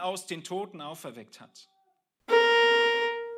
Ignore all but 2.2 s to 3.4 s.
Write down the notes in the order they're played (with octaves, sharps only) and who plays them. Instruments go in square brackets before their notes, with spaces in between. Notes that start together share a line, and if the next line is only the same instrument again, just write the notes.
[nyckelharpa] A#4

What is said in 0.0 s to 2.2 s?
aus den Toten auferweckt hat.